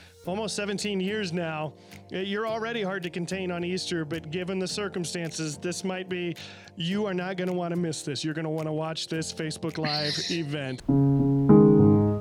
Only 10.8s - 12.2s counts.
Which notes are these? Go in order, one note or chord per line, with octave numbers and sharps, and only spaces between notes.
C#3
C#3
D#3 G#3
G#2